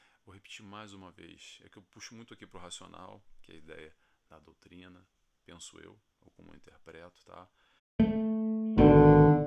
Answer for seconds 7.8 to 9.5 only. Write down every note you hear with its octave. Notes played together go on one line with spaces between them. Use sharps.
A3
G#1 B2 D3 D#3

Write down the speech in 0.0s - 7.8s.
Vou repetir mais uma vez. É que eu puxo muito aqui para o racional, que é a ideia da doutrina, penso eu, ou como eu interpreto, tá?